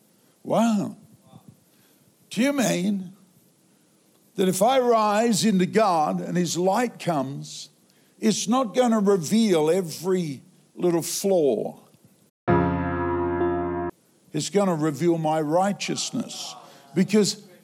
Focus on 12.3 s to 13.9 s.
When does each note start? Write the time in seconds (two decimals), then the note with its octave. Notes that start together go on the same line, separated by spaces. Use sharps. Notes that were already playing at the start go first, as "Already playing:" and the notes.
12.48 F2 C#3 F3 F4
13.40 F4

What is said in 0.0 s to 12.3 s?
Wow. Do you mean that if I rise into God and his light comes, it's not going to reveal every little flaw?